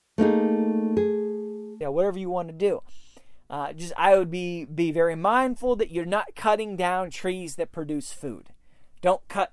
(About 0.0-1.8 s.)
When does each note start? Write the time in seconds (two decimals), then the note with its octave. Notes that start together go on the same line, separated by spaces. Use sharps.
0.18 A3 A#3 D#4 G#4
0.97 G#4